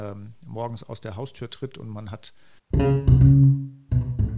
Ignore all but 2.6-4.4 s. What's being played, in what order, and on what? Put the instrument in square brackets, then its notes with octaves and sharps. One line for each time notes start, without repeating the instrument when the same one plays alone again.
[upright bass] D3
C#3
B2
C#3
B2
A2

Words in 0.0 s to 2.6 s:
ähm, morgens aus der Haustür tritt und man hat